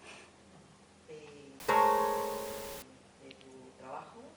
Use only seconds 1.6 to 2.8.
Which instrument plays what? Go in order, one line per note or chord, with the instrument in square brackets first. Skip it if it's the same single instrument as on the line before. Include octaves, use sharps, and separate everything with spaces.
[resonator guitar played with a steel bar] G#3 A3 A#4 C5 C#5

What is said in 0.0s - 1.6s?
de,